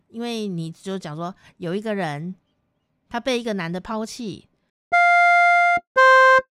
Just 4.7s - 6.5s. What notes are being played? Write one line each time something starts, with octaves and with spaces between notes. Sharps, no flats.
F5
C5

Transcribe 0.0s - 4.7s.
因为你就讲说有一个人，他被一个男的抛弃，